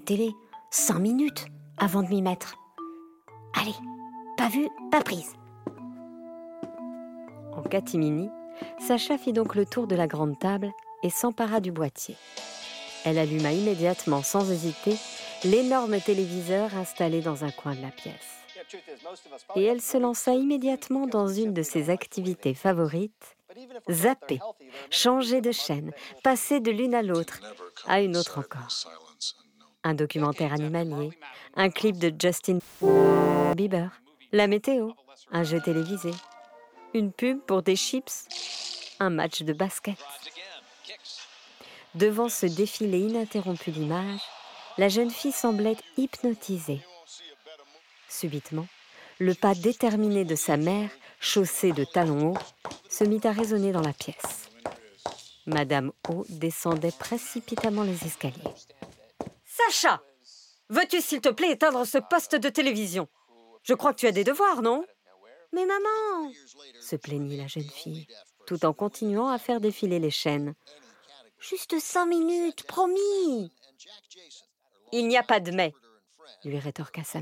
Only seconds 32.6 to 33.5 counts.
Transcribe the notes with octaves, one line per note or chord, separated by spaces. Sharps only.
F2 D3 F3 G4